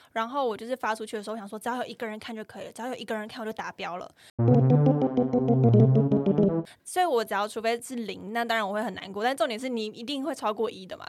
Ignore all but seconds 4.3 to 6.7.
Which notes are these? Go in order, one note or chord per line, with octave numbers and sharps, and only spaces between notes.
A#2
B3
C#3
A#3
C3
D3 B3
C4
C3 C4
B3
B3
A#3
A#2 A#3
G#3
C3 A3
C#3 A3
C#3 G#3
D3 G3
E3 G#3
G3
E3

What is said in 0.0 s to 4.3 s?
然后我就是发出去的时候，我想说只要有一个人看就可以了，只要有一个人看我就达标了。